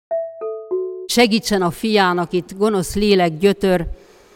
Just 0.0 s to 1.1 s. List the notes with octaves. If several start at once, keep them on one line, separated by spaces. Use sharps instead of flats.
E5
A4
F#4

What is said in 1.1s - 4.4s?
segítsen a fiának, itt gonosz lélek gyötör,